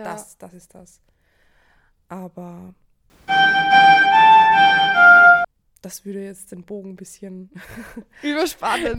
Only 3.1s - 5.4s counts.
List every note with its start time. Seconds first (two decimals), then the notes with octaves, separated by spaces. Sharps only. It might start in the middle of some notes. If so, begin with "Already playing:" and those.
3.29 G5
3.71 G5
4.13 A5
4.54 G5
4.95 F5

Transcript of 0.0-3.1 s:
Das, das ist das. Aber